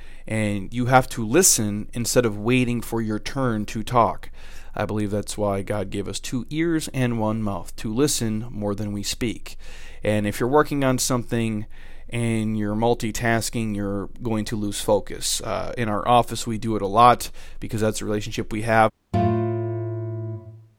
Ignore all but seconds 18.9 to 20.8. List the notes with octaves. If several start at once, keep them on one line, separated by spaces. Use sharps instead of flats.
A2 A3 F4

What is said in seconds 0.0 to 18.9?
And you have to listen instead of waiting for your turn to talk. I believe that's why God gave us two ears and one mouth to listen more than we speak. And if you're working on something and you're multitasking, you're going to lose focus. Uh, in our office, we do it a lot because that's a relationship we have.